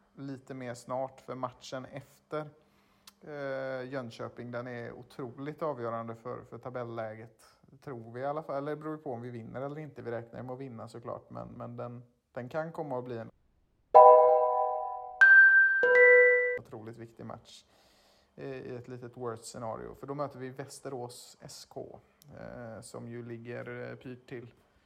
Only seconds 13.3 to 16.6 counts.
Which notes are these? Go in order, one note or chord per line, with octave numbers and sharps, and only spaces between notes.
B4 D#5 F#5 G5 B5
G6
B4
B6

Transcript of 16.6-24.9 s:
otroligt viktig match i ett litet worst scenario. För då möter vi Västerås SK, eh, som ju ligger eh, pyrt till,